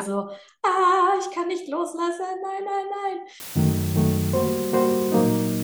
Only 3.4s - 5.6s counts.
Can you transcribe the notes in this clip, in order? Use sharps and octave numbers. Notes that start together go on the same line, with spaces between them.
F#2 D#3 F#3 A3
F#2 D#3 F#3 A3
G3 A#3 F#4 C5
G3 A#3 F#4 C5
A#2 F#3 A#3 D#4